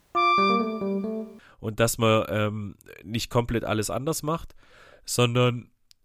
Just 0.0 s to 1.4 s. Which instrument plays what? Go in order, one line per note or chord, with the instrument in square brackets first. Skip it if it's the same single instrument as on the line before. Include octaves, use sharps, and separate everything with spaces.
[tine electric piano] F4 [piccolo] D6
[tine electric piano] G3
A#3
A3
G3
A3